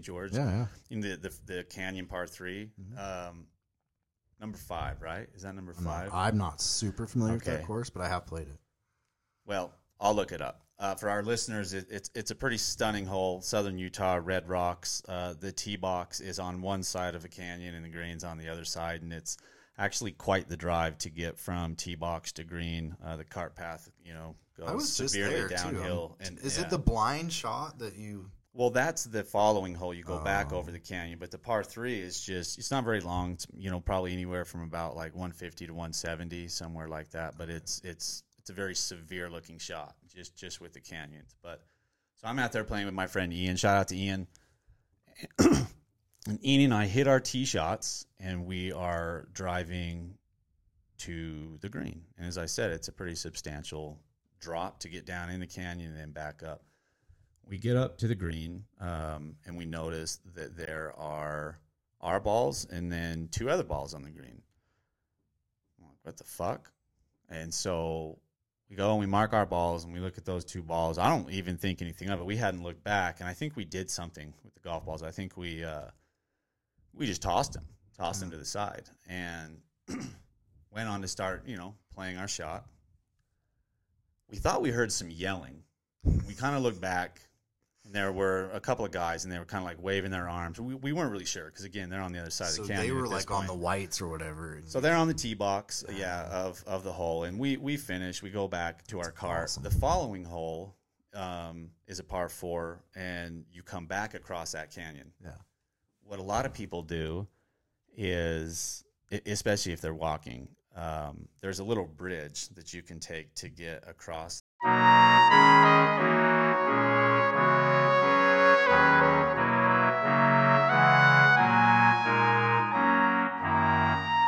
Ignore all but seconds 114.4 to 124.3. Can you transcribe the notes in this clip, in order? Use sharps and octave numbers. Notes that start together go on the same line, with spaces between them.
B2 F#3 A#3 D#4 A#5
D#3 G#3 C#4 G#4 B5
D#5
E3 A#3 D#4 F#4 C#5
A#2 G#3 C#4 G#4
C#3 E3 G#3 B3 F#4 C#5
F#3 C#4 G#4 B4
D#2 D#3 F#3 C#4 G#4 B4
C#5
B2 F#3 A#3 E4 B4 C#5
E5
C#3 F#3 A#3 D#4
C#3 E3 G#3 F#5
A#2 F#3 A#3 G#5
A#2 G#3 D#4 A#4
F#3 A#3 C#4 A#5
F#2 D#3 A#3 E4 A#5